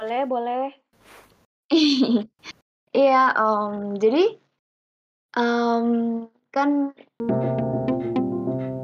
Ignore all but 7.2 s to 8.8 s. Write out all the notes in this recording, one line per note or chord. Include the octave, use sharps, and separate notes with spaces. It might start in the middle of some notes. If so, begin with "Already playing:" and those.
Already playing: A#3
C3 G#3
C3
D2 A#3
C3
A#2 C4
A#2
G3 C4
F4
C3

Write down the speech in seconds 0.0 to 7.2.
Boleh boleh. Iya um, jadi um, kan